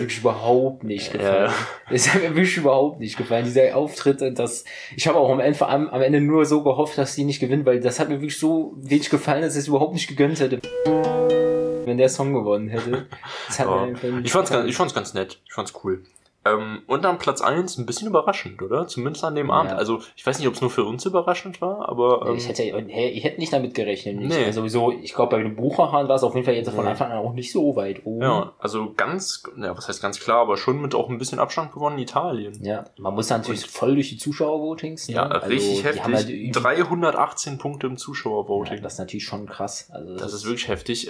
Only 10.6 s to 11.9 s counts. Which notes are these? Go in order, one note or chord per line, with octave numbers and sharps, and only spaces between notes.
B4
D#3
B3
D#5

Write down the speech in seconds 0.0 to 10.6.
wirklich überhaupt nicht gefallen. Es hat mir wirklich überhaupt nicht gefallen. Dieser Auftritt und das, ich habe auch am Ende, am, am Ende nur so gehofft, dass die nicht gewinnen, weil das hat mir wirklich so wenig gefallen, dass ich es überhaupt nicht gegönnt hätte,